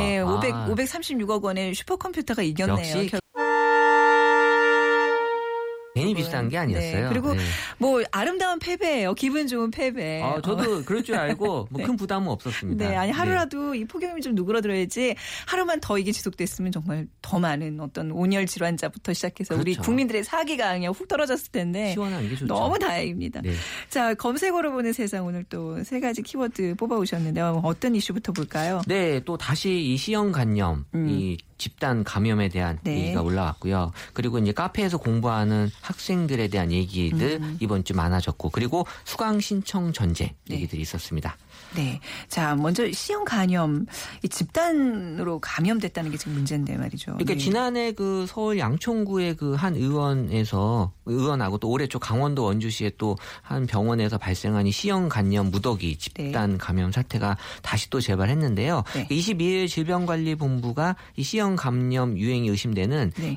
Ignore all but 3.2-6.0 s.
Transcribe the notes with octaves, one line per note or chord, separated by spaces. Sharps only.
D4 A#4 A5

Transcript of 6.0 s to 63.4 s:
괜히 비싼 게 아니었어요. 네. 그리고 네. 뭐 아름다운 패배예요. 기분 좋은 패배. 아, 저도 어. 그럴 줄 알고 뭐 네. 큰 부담은 없었습니다. 네, 아니 하루라도 이 폭염이 좀 누그러들어야지 하루만 더 이게 지속됐으면 정말 더 많은 어떤 온열 질환자부터 시작해서 우리 그렇죠. 국민들의 사기가 그냥 훅 떨어졌을 텐데 시원한 게 좋죠. 너무 다행입니다. 네. 자, 검색어로 보는 세상 오늘 또 세 가지 키워드 뽑아오셨는데요. 어떤 이슈부터 볼까요? 네, 또 다시 이 시형 간염, 이 집단 감염에 대한 음. 네. 얘기가 올라왔고요. 그리고 이제 카페에서 공부하는 학생들에 대한 얘기들 음. 이번 주 많아졌고, 그리고 수강 신청 전제 네. 얘기들이 있었습니다. 네. 자, 먼저 C형 간염, 이 집단으로 감염됐다는 게 지금 문제인데 말이죠. 그러니까 네. 지난해 그 서울 양천구의 그 한 의원에서 의원하고 또 올해 초 강원도 원주시의 또 한 병원에서 발생한 이 C형 간염 무더기 집단 감염 사태가 다시 또 재발했는데요. 네. 22일 질병관리본부가 이 C형 감염 유행이 의심되는 네.